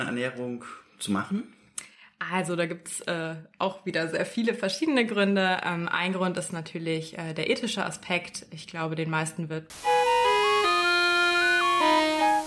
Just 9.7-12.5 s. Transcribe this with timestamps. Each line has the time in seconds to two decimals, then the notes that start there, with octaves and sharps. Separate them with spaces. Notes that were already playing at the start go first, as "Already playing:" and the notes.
9.85 B4 G#5
10.05 A#5
10.25 G#4 B5
10.44 C#6
10.63 F4 D#6
10.84 F6
11.34 F6
11.41 F#6
11.61 C#6
11.80 D#4 B5
12.00 A#5
12.20 G#5